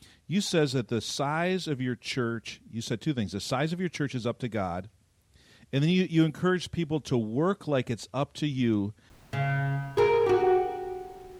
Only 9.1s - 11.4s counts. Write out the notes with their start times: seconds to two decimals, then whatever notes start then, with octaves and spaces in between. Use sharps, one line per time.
9.33 C#3
9.97 G#4 A#4
10.26 F#4 G4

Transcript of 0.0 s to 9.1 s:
you says that the size of your church. You said two things: the size of your church is up to God, and then you you encourage people to work like it's up to you